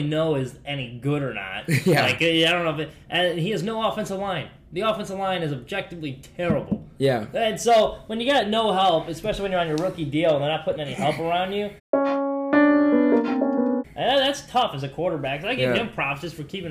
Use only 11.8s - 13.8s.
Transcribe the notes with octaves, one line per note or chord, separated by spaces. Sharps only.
C#4
D4
B3
A#3
C4
C#4
B3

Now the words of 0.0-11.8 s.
know is any good or not. Yeah. like I don't know if it, and he has no offensive line. The offensive line is objectively terrible. Yeah, And so when you got no help, especially when you're on your rookie deal and they're not putting any help around you,